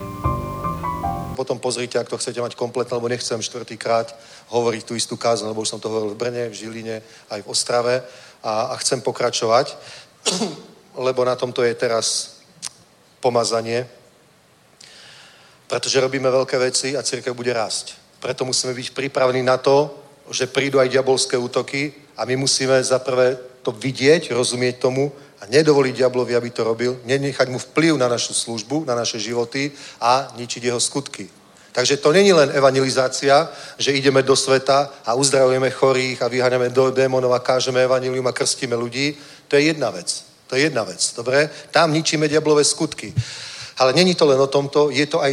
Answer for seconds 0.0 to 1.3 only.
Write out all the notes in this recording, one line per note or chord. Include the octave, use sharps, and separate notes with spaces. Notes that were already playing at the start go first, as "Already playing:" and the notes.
Already playing: A#1 G2 C6 D6
G1 C6 D6
E2 C6 D6
B5 C#6
F1 F5 G5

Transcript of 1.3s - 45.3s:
potom pozrite, ak to chcete mať kompletné, lebo nechcem štvrtýkrát hovoriť tú istú kázu, lebo už som to hovoril v Brne, v Žiline, aj v Ostrave a, a chcem pokračovať, lebo na tomto je teraz pomazanie, pretože robíme veľké veci a církev bude rásť. Preto musíme byť pripravení na to, že prídu aj diabolské útoky a my musíme zaprvé to vidieť, rozumieť tomu a nedovoliť diablovi, aby to robil, nenechať mu vplyv na našu službu, na naše životy a ničiť jeho skutky. Takže to není len evangelizácia, že ideme do sveta a uzdravujeme chorých a vyháňame do démonov a kážeme evanilium a krstíme ľudí. To je jedna vec. To je jedna vec, dobre? Tam ničíme diablové skutky. Ale není to len o tomto, je to aj,